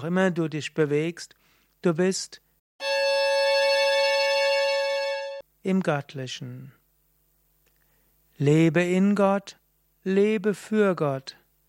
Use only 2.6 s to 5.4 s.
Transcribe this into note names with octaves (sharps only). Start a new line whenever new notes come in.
C#5 A5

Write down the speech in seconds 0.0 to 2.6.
immer du dich bewegst, du bist